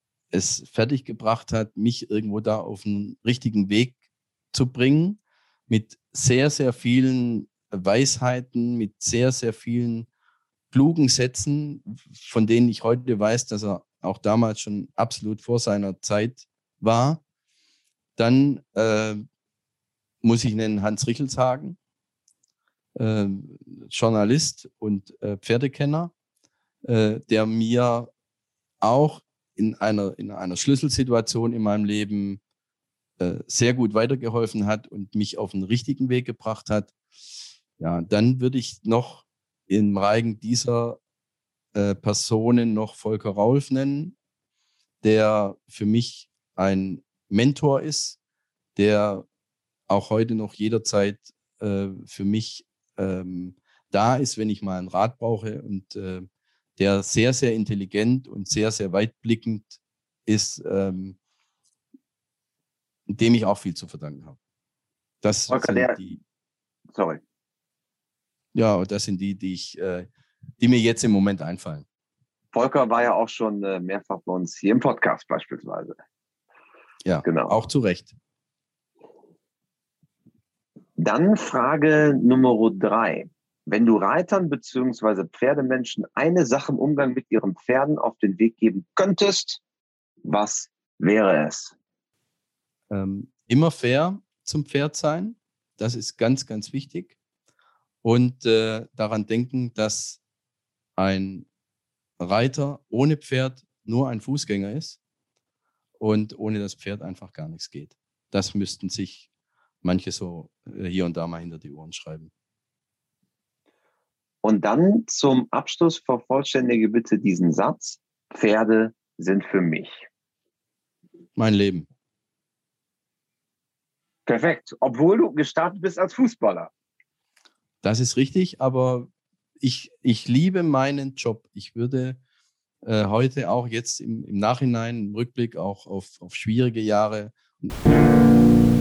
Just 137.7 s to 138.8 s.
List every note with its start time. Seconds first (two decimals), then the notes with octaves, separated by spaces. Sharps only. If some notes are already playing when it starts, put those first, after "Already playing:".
137.85 A#1 A#2 D3 E3